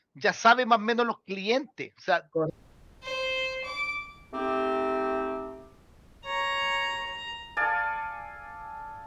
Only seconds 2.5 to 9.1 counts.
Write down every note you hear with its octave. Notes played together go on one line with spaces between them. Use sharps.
C5
D6
A3 C4 D#4 G4
C#5 A#5
A4 D5 F5 G#5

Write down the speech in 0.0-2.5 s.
ya sabe más o menos los clientes, o sea,